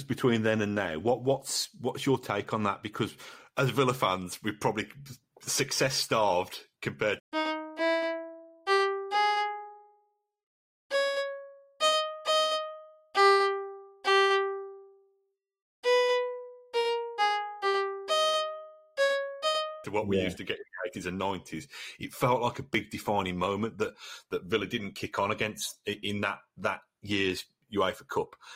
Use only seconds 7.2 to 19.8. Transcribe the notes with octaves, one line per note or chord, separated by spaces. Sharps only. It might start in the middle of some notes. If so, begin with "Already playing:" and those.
D#4
E4
G4
G#4
C#5
D#5
D#5
G4
G4
B4
A#4
G#4
G4
D#5
C#5
D#5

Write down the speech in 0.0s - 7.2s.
between then and now, what what's what's your take on that? Because as Villa fans, we're probably success starved compared